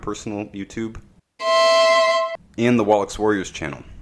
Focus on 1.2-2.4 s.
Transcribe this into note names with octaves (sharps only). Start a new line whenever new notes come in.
E5 C6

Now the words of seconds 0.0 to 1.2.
personal YouTube,